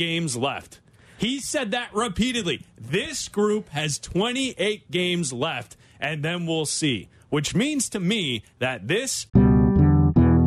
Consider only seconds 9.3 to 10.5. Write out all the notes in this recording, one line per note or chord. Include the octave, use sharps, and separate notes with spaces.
C#2 B2 G3
E2 D3
E2 B2 E3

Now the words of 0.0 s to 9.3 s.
games left. He said that repeatedly. This group has 28 games left, and then we'll see. Which means to me that this